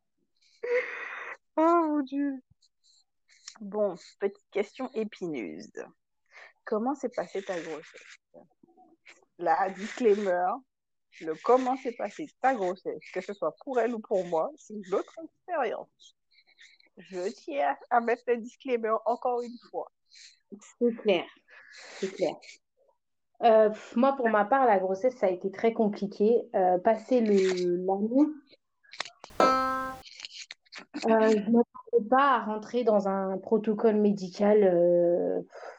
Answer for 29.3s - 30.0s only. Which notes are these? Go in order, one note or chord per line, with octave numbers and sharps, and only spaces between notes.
C4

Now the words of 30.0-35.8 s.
euh, je ne m'attendais pas à rentrer dans un protocole médical